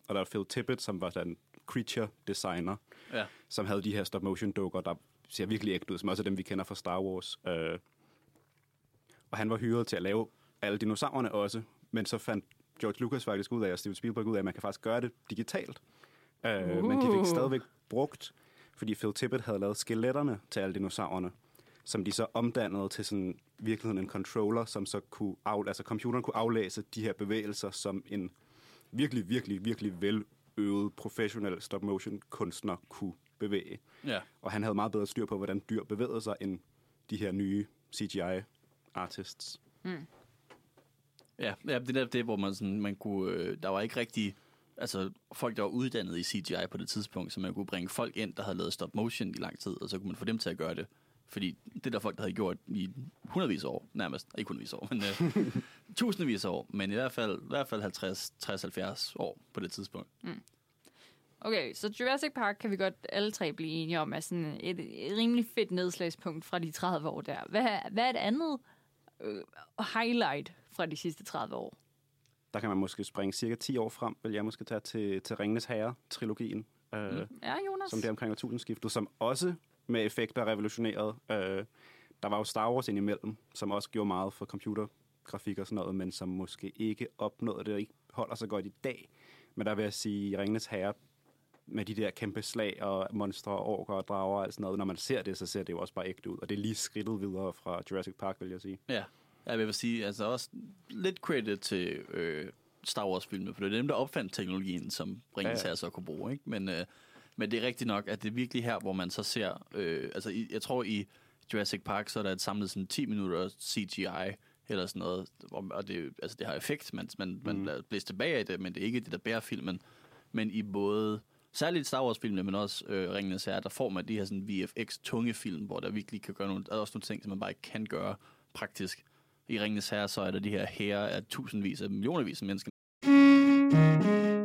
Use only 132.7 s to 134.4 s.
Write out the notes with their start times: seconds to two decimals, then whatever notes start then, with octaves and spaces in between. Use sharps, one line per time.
133.05 C#4
133.71 D#3
134.04 G#3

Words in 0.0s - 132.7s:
Og der var Phil Tippett, som var den creature designer, Ja. som havde de her stop motion dukker, der ser virkelig ægte ud, som også er dem, vi kender fra Star Wars. Øh, og han var hyret til at lave alle dinosaurerne også, men så fandt George Lucas faktisk ud af, og Steven Spielberg ud af, at man kan faktisk gøre det digitalt. Uh. Uh. Men de fik Uh. stadigvæk brugt, fordi Phil Tippett havde lavet skeletterne til alle dinosaurerne, som de så omdannede til sådan virkeligheden en controller, som så kunne af, altså computeren kunne aflæse de her bevægelser, som en virkelig, virkelig, virkelig veløvet professionel stop-motion kunstner kunne bevæge. Ja. Og han havde meget bedre styr på, hvordan dyr bevægede sig, end de her nye CGI-artists. Ja, ja det er det, hvor man, sådan, man kunne... Øh, der var ikke rigtig... Altså, folk, der var uddannet i CGI på det tidspunkt, så man kunne bringe folk ind, der havde lavet stop motion i lang tid, og så kunne man få dem til at gøre det. Fordi det der folk, der havde gjort i hundredvis af år, nærmest, ikke hundredvis af år, men øh, tusindvis af år, men i hvert fald, i hvert fald 50, 60, 70 år på det tidspunkt. Okay, så Jurassic Park kan vi godt alle tre blive enige om er sådan et, et rimelig fedt nedslagspunkt fra de 30 år der. Hvad, hvad er et andet øh, highlight fra de sidste 30 år? Der kan man måske springe cirka 10 år frem, vil jeg måske tage til, til Ringenes Herre-trilogien. Mm. Øh, Ja, Jonas? som det er omkring årtusindskiftet, som også med effekter revolutioneret. Øh, der var jo Star Wars indimellem, som også gjorde meget for computergrafik og sådan noget, men som måske ikke opnåede det og ikke holder så godt i dag. Men der vil jeg sige, Ringenes Herre med de der kæmpe slag og monstre, orker og drager og alt sådan noget. Når man ser det, så ser det jo også bare ægte ud. Og det er lige skridtet videre fra Jurassic Park, vil jeg sige. Ja, jeg vil sige, altså også lidt credit til øh, Star Wars-filmene, for det er dem, der opfandt teknologien, som Ringens Ja, ja. Herre så kunne bruge, ikke? Men, øh, men det er rigtigt nok, at det er virkelig her, hvor man så ser, øh, altså i, jeg tror i Jurassic Park, så er der et samlet sådan 10 minutter CGI, eller sådan noget, og det, altså det har effekt, man, man, man mm. blæser tilbage af det, men det er ikke det, der bærer filmen. Men i både særligt Star Wars-filmene, men også øh, Ringenes Herre, der får man de her sådan VFX-tunge film, hvor der virkelig kan gøre nogle, der er også nogle ting, som man bare ikke kan gøre praktisk. I Ringenes Herre, så er der de her hære af tusindvis af millionervis af mennesker